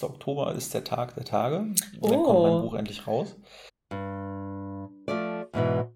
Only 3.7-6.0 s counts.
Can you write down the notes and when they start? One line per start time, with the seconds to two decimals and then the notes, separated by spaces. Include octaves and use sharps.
3.91 G2
5.08 F3 A3 D5
5.53 E2 G#2 B2 E3